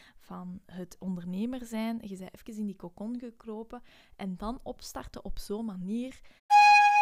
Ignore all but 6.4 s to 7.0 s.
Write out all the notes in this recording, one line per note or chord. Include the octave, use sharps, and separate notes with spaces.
G#5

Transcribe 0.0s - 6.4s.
van het ondernemer zijn. Je bent even in die cocon gekropen. En dan opstarten op zo'n manier,